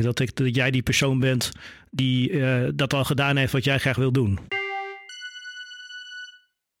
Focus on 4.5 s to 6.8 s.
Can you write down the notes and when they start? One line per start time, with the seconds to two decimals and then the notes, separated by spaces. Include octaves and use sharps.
4.51 G4 B6 C7 F7
5.09 F#6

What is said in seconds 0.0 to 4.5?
Dat, ik, dat jij die persoon bent die uh, dat al gedaan heeft wat jij graag wil doen.